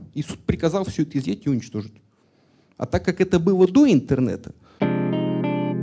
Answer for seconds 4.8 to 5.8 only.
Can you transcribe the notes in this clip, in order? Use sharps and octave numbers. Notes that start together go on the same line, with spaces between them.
C3 F3 G#3 D4
D#4
D4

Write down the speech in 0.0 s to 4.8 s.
и суд приказал все это изъять и уничтожить. А так как это было до интернета,